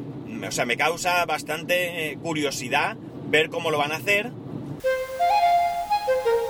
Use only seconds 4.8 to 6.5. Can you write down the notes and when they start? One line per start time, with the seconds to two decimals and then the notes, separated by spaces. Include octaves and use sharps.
4.84 C5
5.20 F5
5.30 G#5
5.41 F5
5.90 G#5
6.07 C5
6.25 A#4